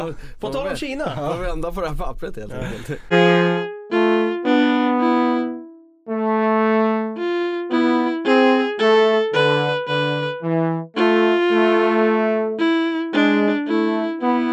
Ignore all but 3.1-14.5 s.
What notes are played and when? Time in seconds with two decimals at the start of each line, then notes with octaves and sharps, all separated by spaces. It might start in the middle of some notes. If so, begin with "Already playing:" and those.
Already playing: F3 G#4
3.91 A3 F4
4.45 B3 D4
5.00 E4
6.09 A3
7.17 F4
7.71 B3 E4
8.25 C4 G#4
8.79 A3 A4
9.34 D3 B4
9.88 D3 B4
10.42 E3
10.96 A3 F4
11.51 A3
12.59 E4
13.14 G#3 D4
13.68 A3 E4
14.22 B3 E4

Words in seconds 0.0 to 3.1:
På tal om Kina! Får vända på det här pappret helt enkelt.